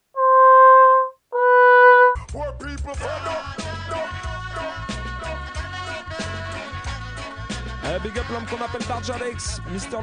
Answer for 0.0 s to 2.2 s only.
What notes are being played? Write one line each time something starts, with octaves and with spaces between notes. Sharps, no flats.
C5
B4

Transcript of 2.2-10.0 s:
Poor people fed up. Eh, big up l'homme qu'on appelle Darj Alex, Mr.